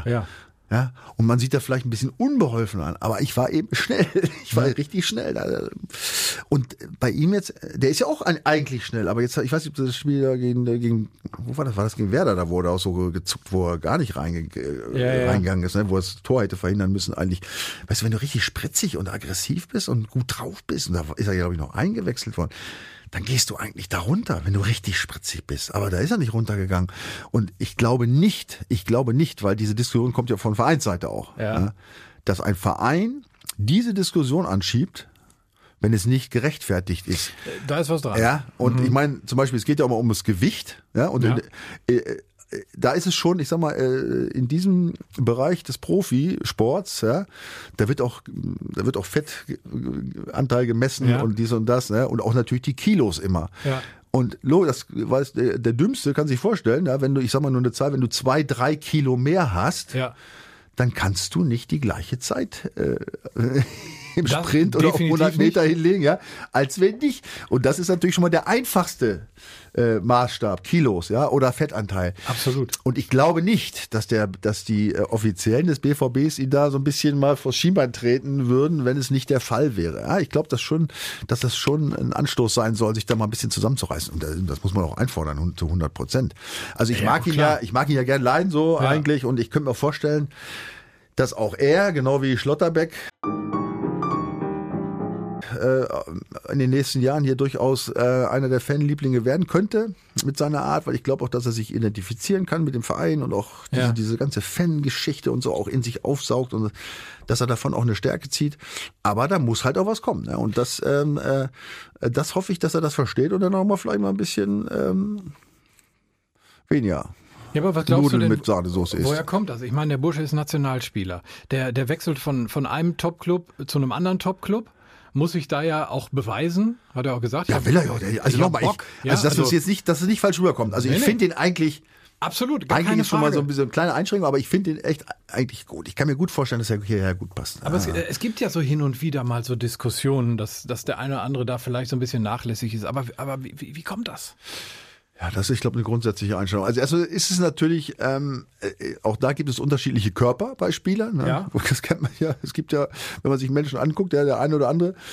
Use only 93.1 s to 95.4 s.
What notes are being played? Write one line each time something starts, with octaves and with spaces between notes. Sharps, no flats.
A1 G#2 D#3 D6
B1 A2 E3 G3 C#6
D#2 C#3 F3
D6
E1 D#2 D#3 C#6
D#2 D#3 G3
A1 G2 E3 G3
A1 A2 F3 G#3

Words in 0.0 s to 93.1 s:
Ja. Ja, und man sieht da vielleicht ein bisschen unbeholfen an, aber ich war eben schnell. Ich war richtig schnell. da. Und bei ihm jetzt, der ist ja auch eigentlich schnell, aber jetzt, ich weiß nicht, ob das Spiel da gegen, gegen, wo war das? War das gegen Werder? Da wurde auch so gezuckt, wo er gar nicht reinge äh, Ja, ja. reingegangen ist, ne? wo er das Tor hätte verhindern müssen eigentlich. Weißt du, wenn du richtig spritzig und aggressiv bist und gut drauf bist, und da ist er, glaube ich, noch eingewechselt worden, dann gehst du eigentlich da runter, wenn du richtig spritzig bist. Aber da ist er nicht runtergegangen. Und ich glaube nicht, ich glaube nicht, weil diese Diskussion kommt ja von Vereinsseite auch, Ja. ne, dass ein Verein diese Diskussion anschiebt, wenn es nicht gerechtfertigt ist. Da ist was dran. Ja, und ich meine, zum Beispiel, es geht ja auch mal um das Gewicht, ja, und Ja. äh, äh, da ist es schon, ich sag mal, äh, in diesem Bereich des Profisports, ja, da wird auch, da wird auch Fettanteil gemessen Ja. und dies und das, ne, und auch natürlich die Kilos immer. Ja. Und lo, das weiß der, der Dümmste kann sich vorstellen, ja, wenn du, ich sag mal nur eine Zahl, wenn du zwei, drei Kilo mehr hast, Ja. dann kannst du nicht die gleiche Zeit äh, im Sprint oder auf definitiv 100 Meter nicht. hinlegen, ja, als wenn nicht. Und das ist natürlich schon mal der einfachste äh, Maßstab, Kilos, ja, oder Fettanteil. Absolut. Und ich glaube nicht, dass der, dass die äh, Offiziellen des BVBs ihn da so ein bisschen mal vors Schienbein treten würden, wenn es nicht der Fall wäre. Ja, ich glaube, dass schon, dass das schon ein Anstoß sein soll, sich da mal ein bisschen zusammenzureißen. Und das, das muss man auch einfordern zu 100 Prozent. Also ich Ja, mag ihn klar. ja, ich mag ihn ja gern leiden so Ja. eigentlich und ich könnte mir vorstellen, dass auch er, genau wie Schlotterbeck,